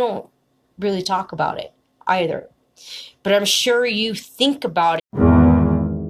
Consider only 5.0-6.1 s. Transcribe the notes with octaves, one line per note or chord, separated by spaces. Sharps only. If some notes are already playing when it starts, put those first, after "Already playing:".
G#1 E2